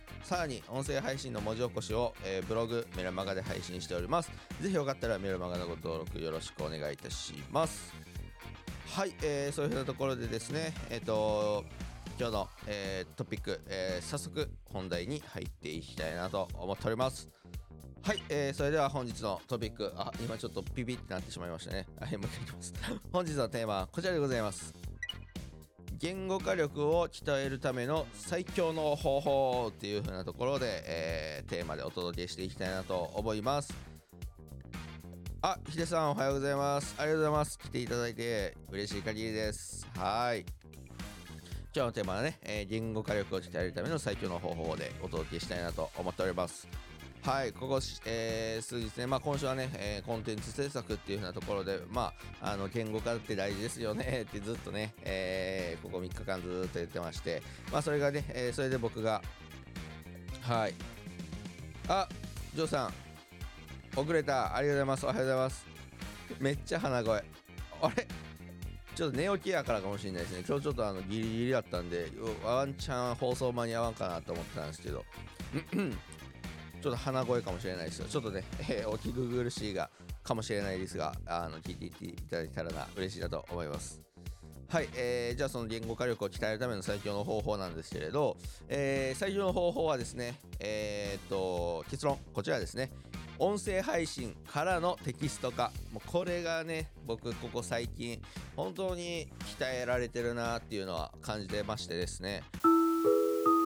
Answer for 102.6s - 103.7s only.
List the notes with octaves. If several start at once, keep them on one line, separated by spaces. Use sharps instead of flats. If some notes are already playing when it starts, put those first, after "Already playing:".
E4 E6
G#4 B4
E4 D#6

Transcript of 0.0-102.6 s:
さらに音声配信の文字起こしを、えーブログメルマガで配信しております。ぜひよかったらメルマガのご登録よろしくお願いいたします。はい、えーそういうふうなところでですねえっ、と今日の、えートピック、えー早速本題に入っていきたいなと思っております。はい、えーそれでは本日のトピックあ今ちょっとピピってなってしまいましたね。はいもう一回いきます。本日のテーマはこちらでございます。言語化力を鍛えるための最強の方法っていう風なところで、えーテーマでお届けしていきたいなと思います。あ、ヒデさんおはようございます。ありがとうございます。来ていただいて嬉しい限りです。はい。今日のテーマはね、えー言語化力を鍛えるための最強の方法でお届けしたいなと思っております。はい、ここ、えー数日ね、まあ、今週はね、えーコンテンツ制作っていう風なところで、ま あ、あの言語化って大事ですよね ってずっとね、えーここ3日間ずっと言ってまして、まあ、それがね、えーそれで僕が、はい、あジョーさん、遅れた、ありがとうございます、おはようございます。めっちゃ鼻声。あれ？ちょっと寝起きやからかもしれないですね。今日ちょっとあのギリギリだったんで、ワンチャン放送間に合わんかなと思ってたんですけど、ちょっと鼻声かもしれないですよ。ちょっとね、えーお聞き苦しいがかもしれないですが、あの聞いていっていただけたらな嬉しいなと思います。はい、えーじゃあその言語化力を鍛えるための最強の方法なんですけれど、えー最強の方法はですね、えーっと結論こちらですね音声配信からのテキスト化もうこれがね僕ここ最近本当に鍛えられてるなっていうのは感じてましてですね